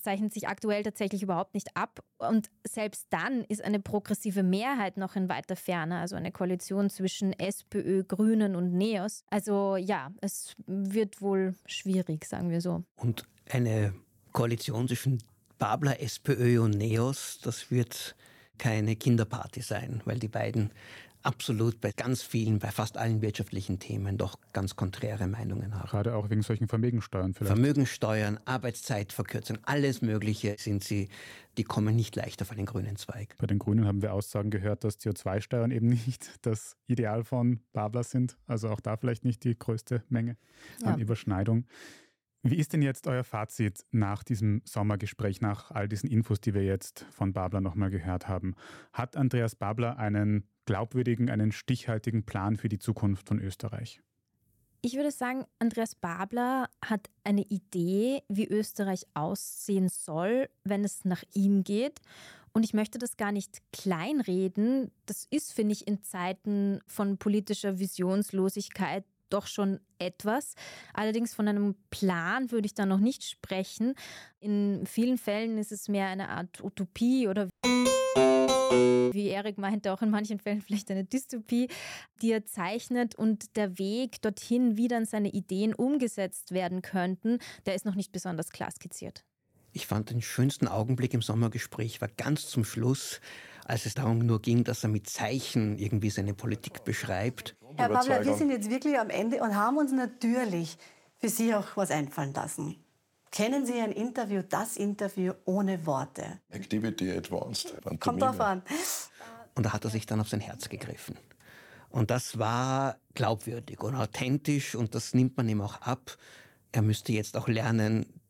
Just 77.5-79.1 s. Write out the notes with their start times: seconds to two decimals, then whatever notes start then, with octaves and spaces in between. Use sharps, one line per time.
77.64 B3
77.85 C5
78.16 C3
78.48 C4
78.71 B2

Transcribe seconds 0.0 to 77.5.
zeichnet sich aktuell tatsächlich überhaupt nicht ab. Und selbst dann ist eine progressive Mehrheit noch in weiter Ferne. Also eine Koalition zwischen SPÖ, Grünen und NEOS. Also ja, es wird wohl schwierig, sagen wir so. Und eine Koalition zwischen Babler, SPÖ und NEOS, das wird keine Kinderparty sein, weil die beiden absolut bei ganz vielen, bei fast allen wirtschaftlichen Themen doch ganz konträre Meinungen haben. Gerade auch wegen solchen Vermögensteuern vielleicht. Vermögensteuern, Arbeitszeitverkürzung, alles Mögliche sind sie, die kommen nicht leicht auf einen grünen Zweig. Bei den Grünen haben wir Aussagen gehört, dass CO2-Steuern eben nicht das Ideal von Babler sind. Also auch da vielleicht nicht die größte Menge an ja. Überschneidung. Wie ist denn jetzt euer Fazit nach diesem Sommergespräch, nach all diesen Infos, die wir jetzt von Babler nochmal gehört haben? Hat Andreas Babler einen glaubwürdigen, einen stichhaltigen Plan für die Zukunft von Österreich? Ich würde sagen, Andreas Babler hat eine Idee, wie Österreich aussehen soll, wenn es nach ihm geht. Und ich möchte das gar nicht kleinreden. Das ist, finde ich, in Zeiten von politischer Visionslosigkeit doch schon etwas. Allerdings von einem Plan würde ich da noch nicht sprechen. In vielen Fällen ist es mehr eine Art Utopie oder